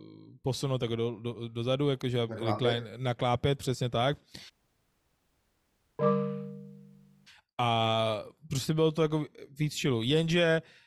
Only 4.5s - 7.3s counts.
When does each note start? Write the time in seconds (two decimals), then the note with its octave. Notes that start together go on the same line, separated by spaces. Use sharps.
5.99 D3 G3 D6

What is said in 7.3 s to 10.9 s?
A prostě bylo to jako víc chillu. Jenže